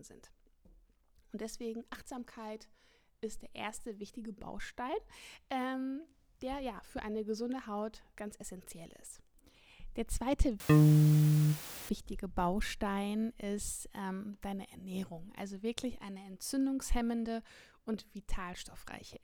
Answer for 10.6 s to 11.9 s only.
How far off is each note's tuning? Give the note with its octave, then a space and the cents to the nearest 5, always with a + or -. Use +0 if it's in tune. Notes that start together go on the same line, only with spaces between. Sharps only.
D#3 -45